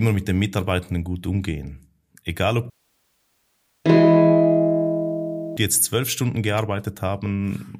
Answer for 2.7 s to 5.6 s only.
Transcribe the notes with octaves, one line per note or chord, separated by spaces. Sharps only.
E3 G#3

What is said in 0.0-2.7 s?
immer mit den Mitarbeitenden gut umgehen. Egal, ob